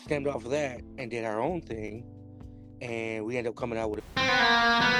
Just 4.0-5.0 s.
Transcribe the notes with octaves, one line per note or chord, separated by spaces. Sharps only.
C4
B3
A#3
B3